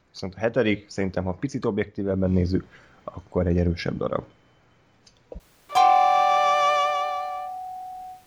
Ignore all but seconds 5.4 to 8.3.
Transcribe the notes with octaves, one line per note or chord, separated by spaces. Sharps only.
D5 F#5 G5 C6 D6